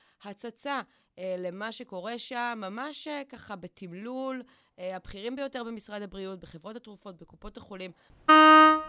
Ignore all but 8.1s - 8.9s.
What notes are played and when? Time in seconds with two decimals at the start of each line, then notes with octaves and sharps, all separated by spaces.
8.29 D#4